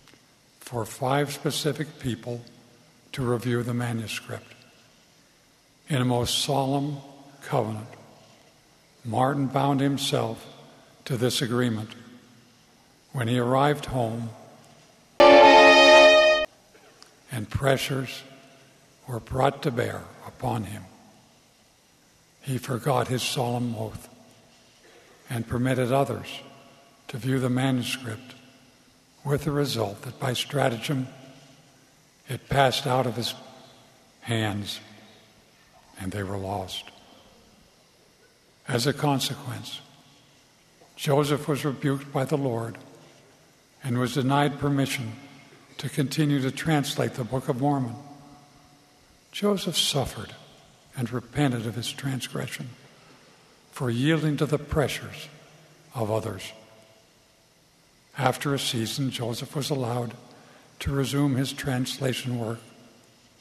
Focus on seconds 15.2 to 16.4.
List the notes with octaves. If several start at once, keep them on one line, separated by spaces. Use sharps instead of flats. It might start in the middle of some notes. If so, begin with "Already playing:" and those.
Already playing: C#4 F4 A4 D5
D#5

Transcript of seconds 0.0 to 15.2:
for five specific people to review the manuscript. In a most solemn covenant, Martin bound himself to this agreement. When he arrived home